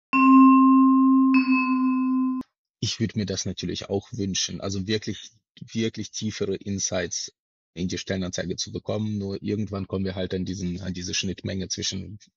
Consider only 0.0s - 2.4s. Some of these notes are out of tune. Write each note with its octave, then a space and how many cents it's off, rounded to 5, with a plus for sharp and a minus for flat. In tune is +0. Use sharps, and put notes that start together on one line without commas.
C4 +20
C4 -20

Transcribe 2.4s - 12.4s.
Ich würde mir das natürlich auch wünschen. Also wirklich, wirklich tiefere Insights in die Stellenanzeige zu bekommen. Nur irgendwann kommen wir halt an diesen, an diese Schnittmenge zwischen